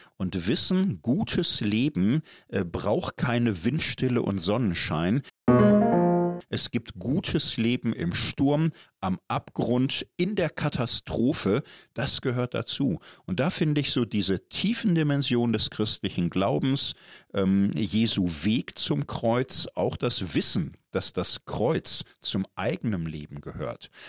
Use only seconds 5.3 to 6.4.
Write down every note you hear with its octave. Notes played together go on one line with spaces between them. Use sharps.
B2
G#3
G#3
A#3
F3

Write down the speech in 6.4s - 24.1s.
Es gibt gutes Leben im Sturm, am Abgrund, in der Katastrophe. Das gehört dazu. Und da finde ich so diese tiefen Dimensionen des christlichen Glaubens, ähm, Jesu Weg zum Kreuz, auch das Wissen, dass das Kreuz zum eigenen Leben gehört.